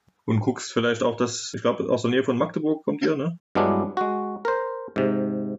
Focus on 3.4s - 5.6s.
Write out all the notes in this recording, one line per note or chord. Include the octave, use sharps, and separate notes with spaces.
G2 F#3 G#3 B3 D4 E4
G#3 F#4
A#4 C5
G#2 C3